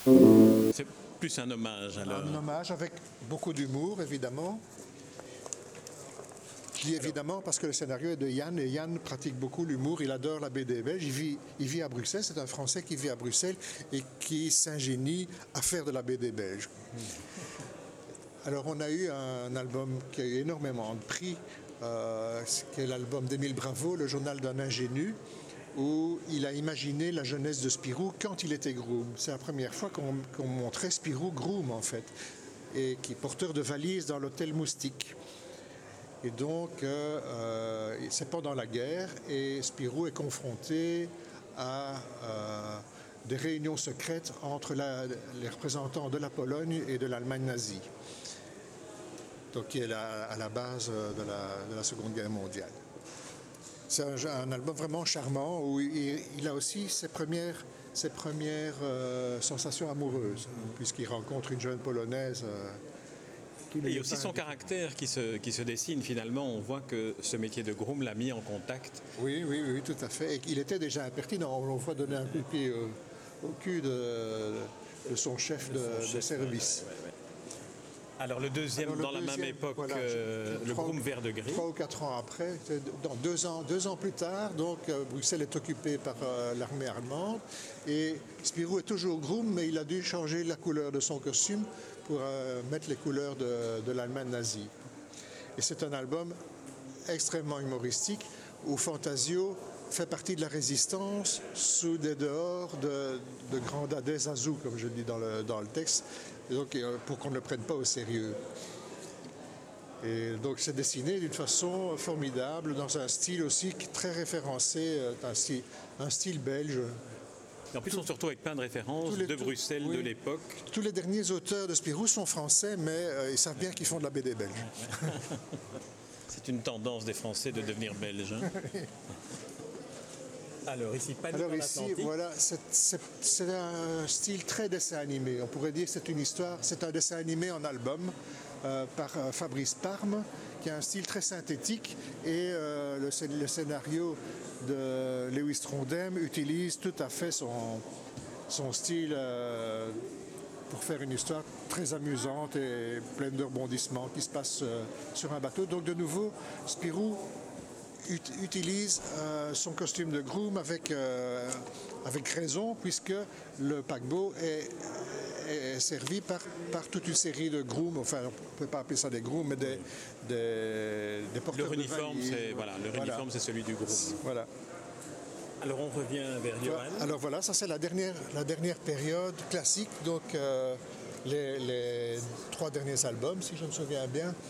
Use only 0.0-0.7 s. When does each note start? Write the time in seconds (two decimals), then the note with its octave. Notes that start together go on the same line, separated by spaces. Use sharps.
0.06 C3
0.14 F#2
0.22 A2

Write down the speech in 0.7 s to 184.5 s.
c'est plus un hommage. Alors. Un hommage avec beaucoup d'humour, évidemment. Dis évidemment parce que le scénario est de Yann et Yann pratique beaucoup l'humour. Il adore la BD belge. Il vit, il vit à Bruxelles. C'est un Français qui vit à Bruxelles et qui s'ingénie à faire de la BD belge. Alors, on a eu un album qui a eu énormément de prix, euh, qui est l'album d'Émile Bravo, Le journal d'un ingénu, où il a imaginé la jeunesse de Spirou quand il était groom. C'est la première fois qu'on qu'on montrait Spirou groom, en fait, et qui est porteur de valises dans l'hôtel Moustique. Et donc, euh, euh, c'est pendant la guerre et Spirou est confronté à euh, des réunions secrètes entre les représentants de la Pologne et de l'Allemagne nazie, donc qui est à la base de la, de la Seconde Guerre mondiale. C'est un, album vraiment charmant où il, a aussi ses premières, ses premières sensations amoureuses, puisqu'il rencontre une jeune Polonaise il y a aussi son caractère qui se, qui se dessine finalement. On voit que ce métier de groom l'a mis en contact. Oui, oui, oui, tout à fait. Et il était déjà impertinent. On le voit donner un coup de pied au, au cul de, de son chef de, de service. Alors le deuxième, Alors, le dans la même époque, voilà, euh, le trois- groom vert de gris. Trois ou quatre ans après, dans deux ans, deux ans plus tard, donc euh, Bruxelles est occupée par euh, l'armée allemande et Spirou est toujours groom, mais il a dû changer la couleur de son costume pour euh, mettre les couleurs de, l'Allemagne nazie. Et c'est un album extrêmement humoristique où Fantasio fait partie de la résistance sous des dehors de, de grands azou, comme je dis dans le, dans le texte, donc, euh, pour qu'on ne le prenne pas au sérieux. Et donc c'est dessiné d'une façon formidable, dans un style aussi très référencé, euh, un un style belge. Et en plus, on se retrouve avec plein de références les- de Bruxelles, oui. de l'époque. Tous les derniers auteurs de Spirou sont français, mais euh, ils savent bien qu'ils font de la BD belge. C'est une tendance des Français de devenir belges. hein. Alors ici, Panique Alors ici, voilà, c'est- un style très dessin animé. On pourrait dire que c'est une histoire, c'est un dessin animé en album euh, par euh, Fabrice Parme, qui a un style très synthétique et euh, le scénario de Lewis Trondheim utilise tout à fait son, son style euh, pour faire une histoire très amusante et pleine de rebondissements qui se passe euh, sur un bateau. Donc de nouveau, Spirou ut- utilise euh, son costume de groom avec, avec raison, puisque le paquebot est, est servi par, par toute une série de grooms, enfin on ne peut pas appeler ça des grooms, mais des, des, des porteurs Leur de uniforme, c'est voilà, leur Voilà. uniforme, c'est celui du groupe. Voilà. Alors on revient vers Johan. Alors voilà, ça c'est la dernière, la dernière période classique, donc euh, les, les trois derniers albums, si je me souviens bien,